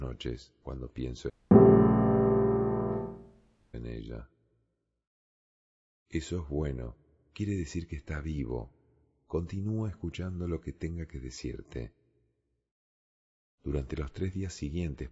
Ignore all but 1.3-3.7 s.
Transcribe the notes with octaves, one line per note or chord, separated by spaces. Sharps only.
A#1 G2 C#3 F#3 A3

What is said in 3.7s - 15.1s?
en ella. Eso es bueno, quiere decir que está vivo. Continúa escuchando lo que tenga que decirte. Durante los tres días siguientes